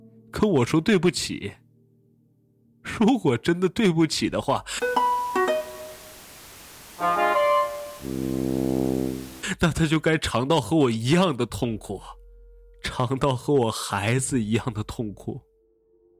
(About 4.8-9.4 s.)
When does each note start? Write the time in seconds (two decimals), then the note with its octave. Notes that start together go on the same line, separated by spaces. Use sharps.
4.82 B4
4.96 B5
5.35 F#4
5.48 D#5
7.00 G#2 F3
7.15 G#3 D4 F4
7.34 D5 C6
8.02 C2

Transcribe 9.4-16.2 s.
那他就该尝到和我一样的痛苦，尝到和我孩子一样的痛苦。